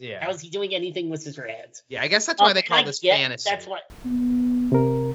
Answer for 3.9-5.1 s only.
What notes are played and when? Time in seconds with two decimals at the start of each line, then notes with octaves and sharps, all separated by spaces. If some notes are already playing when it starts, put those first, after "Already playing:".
4.05 B3
4.72 C3 A#4